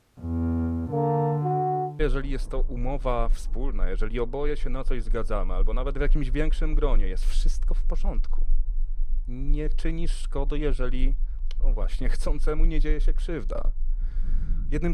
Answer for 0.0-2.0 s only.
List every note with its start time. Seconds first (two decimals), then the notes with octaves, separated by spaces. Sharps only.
0.21 E2
0.91 D3 A#3
1.43 F#4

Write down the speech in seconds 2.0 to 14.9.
jeżeli jest to umowa wspólna, jeżeli oboje się na coś zgadzamy, albo nawet w jakimś większym gronie, jest wszystko w porządku. Nie czynisz szkody, jeżeli, no właśnie, chcącemu nie dzieje się krzywda. Jednym